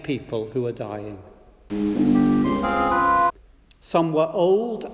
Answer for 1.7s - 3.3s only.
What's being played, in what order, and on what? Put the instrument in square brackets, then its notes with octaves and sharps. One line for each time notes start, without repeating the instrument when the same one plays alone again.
[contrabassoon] G#2
G1
[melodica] G4
[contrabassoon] C#2 [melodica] C6
[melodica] C4 G#4 F5
F4 B4